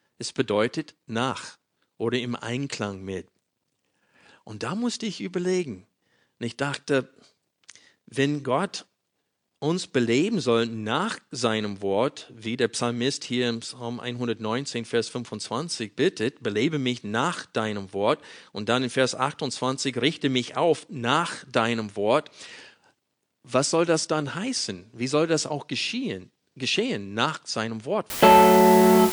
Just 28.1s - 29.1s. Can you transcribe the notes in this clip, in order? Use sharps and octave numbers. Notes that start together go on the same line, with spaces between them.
F#3 A3 A4